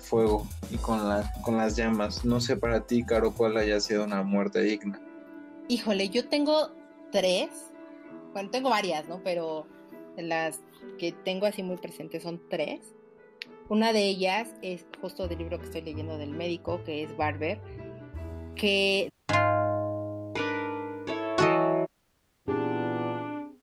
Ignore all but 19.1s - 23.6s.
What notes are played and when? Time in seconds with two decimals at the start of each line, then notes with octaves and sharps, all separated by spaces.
19.29 G#2 F4
20.35 D4 A#4 B4
21.07 E4 A4 C#5
21.38 E3 F#3 F#4 A4 D#5
22.48 A#2 E3 B3 C4 D4 G4 G#4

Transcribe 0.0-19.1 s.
fuego y con, la, con las llamas. No sé para ti, Caro, cuál haya sido una muerte digna. Híjole, yo tengo tres, bueno, tengo varias, ¿no? Pero las que tengo así muy presentes son tres. Una de ellas es justo del libro que estoy leyendo del médico, que es Barber, que,